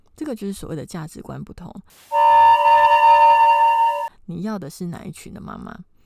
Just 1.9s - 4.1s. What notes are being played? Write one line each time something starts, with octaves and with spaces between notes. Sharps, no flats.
D5 A#5 B5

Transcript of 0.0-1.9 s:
这个就是所谓的价值观不同。